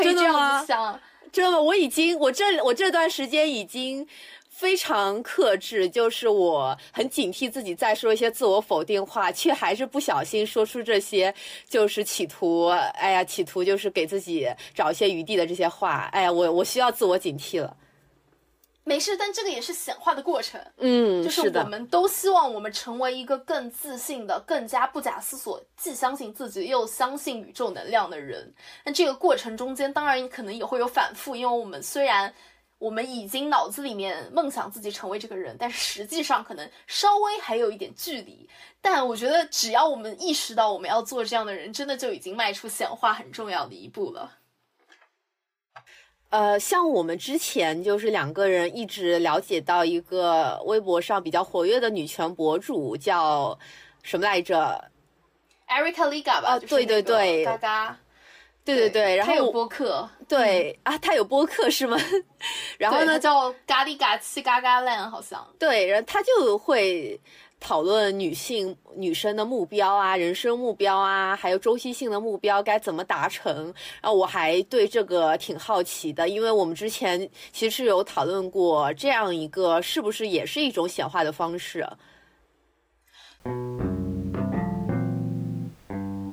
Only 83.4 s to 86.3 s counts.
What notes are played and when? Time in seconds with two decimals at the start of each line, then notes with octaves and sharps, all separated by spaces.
83.46 B2
83.79 C2 F#2
84.36 G2 C3
84.52 C#2 A2 F3 G3
84.89 A#2 E3 F#3 C4
85.90 G2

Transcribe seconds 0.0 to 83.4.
真的吗？想真的吗？我已经，我这我这段时间已经。非常克制，就是我很警惕自己再说一些自我否定话，却还是不小心说出这些，就是企图，哎呀，企图就是给自己找一些余地的这些话，哎呀，我我需要自我警惕了。没事，但这个也是显化的过程，嗯，就是我们都希望我们成为一个更自信的、更加不假思索，既相信自己又相信宇宙能量的人。那这个过程中间，当然可能也会有反复，因为我们虽然。我们已经脑子里面梦想自己成为这个人，但是实际上可能稍微还有一点距离。但我觉得，只要我们意识到我们要做这样的人，真的就已经迈出显化很重要的一步了。呃，像我们之前就是两个人一直了解到一个微博上比较活跃的女权博主，叫什么来着？Erica Liga 吧？对对对，嘎嘎。对对对，然后有播客，对啊，他有播客是吗？然后呢，叫咖喱嘎气嘎嘎烂，好像对，然后他就会讨论女性女生的目标啊，人生目标啊，还有周期性的目标该怎么达成。然后我还对这个挺好奇的，因为我们之前其实有讨论过这样一个是不是也是一种显化的方式。